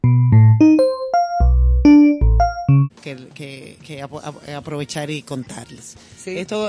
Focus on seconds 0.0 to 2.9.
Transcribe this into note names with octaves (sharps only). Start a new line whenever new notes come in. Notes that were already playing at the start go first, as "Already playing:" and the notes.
B2
A2
D#4
C5
F5
B1
D4
A1
F5
C#3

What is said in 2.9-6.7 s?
que, que, que aprovechar y contarles. Sí. Esto,